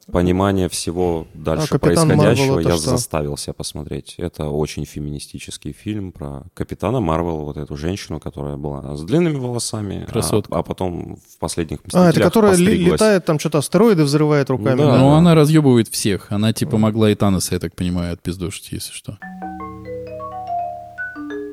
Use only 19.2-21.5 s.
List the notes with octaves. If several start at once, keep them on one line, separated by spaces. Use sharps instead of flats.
F#3
D#2
A2
B4
D#5
C#6
F#5
F5
D#5
F#6
D4
G#4